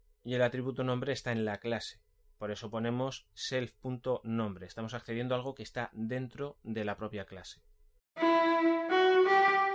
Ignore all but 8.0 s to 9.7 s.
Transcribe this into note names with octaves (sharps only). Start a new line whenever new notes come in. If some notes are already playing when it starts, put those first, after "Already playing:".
E4
F#4
G4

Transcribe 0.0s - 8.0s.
y el atributo nombre está en la clase. Por eso ponemos self.nombre. Estamos accediendo a algo que está dentro de la propia clase.